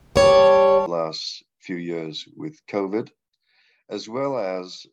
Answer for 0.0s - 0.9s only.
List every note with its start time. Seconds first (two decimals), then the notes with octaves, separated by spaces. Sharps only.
0.16 G3 C#5 A5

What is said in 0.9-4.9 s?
last few years with COVID, as well as